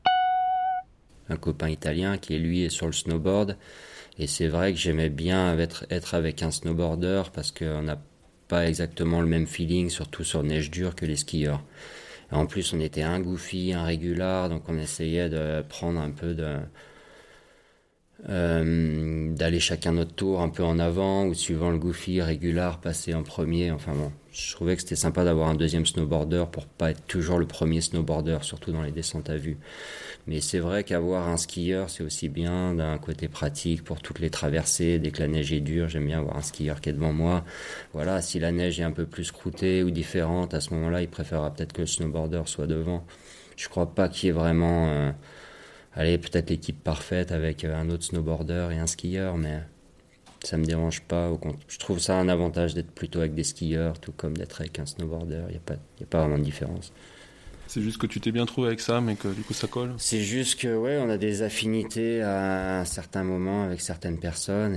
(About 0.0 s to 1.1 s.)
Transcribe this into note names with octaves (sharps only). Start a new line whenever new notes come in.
F#5